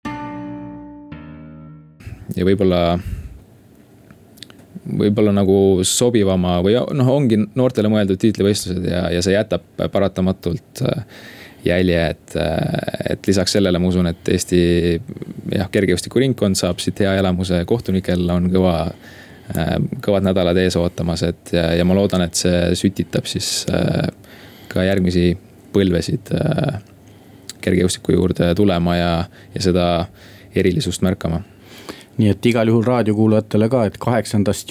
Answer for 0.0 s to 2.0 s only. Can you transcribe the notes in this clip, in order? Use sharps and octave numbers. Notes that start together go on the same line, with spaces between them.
B1 A#2 F#3 D4
D#2